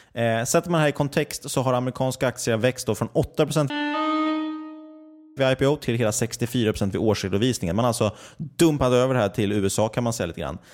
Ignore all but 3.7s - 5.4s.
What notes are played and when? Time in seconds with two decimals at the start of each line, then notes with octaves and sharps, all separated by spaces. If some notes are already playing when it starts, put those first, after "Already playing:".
Already playing: D4
3.94 D#4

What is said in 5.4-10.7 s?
vid IPO till hela 64% vid årsredovisningen. Man har alltså dumpat över det här till USA kan man säga lite grann.